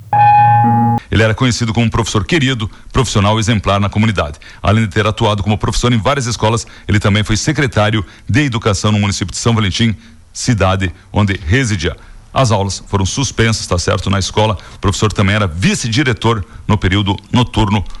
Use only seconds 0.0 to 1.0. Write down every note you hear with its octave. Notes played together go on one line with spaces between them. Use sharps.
A#2 G#5
A#2
A#3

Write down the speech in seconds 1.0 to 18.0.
Ele era conhecido como um professor querido, profissional exemplar na comunidade. Além de ter atuado como professor em várias escolas, ele também foi secretário de Educação no município de São Valentim, cidade onde residia. As aulas foram suspensas, está certo, na escola. O professor também era vice-diretor no período noturno,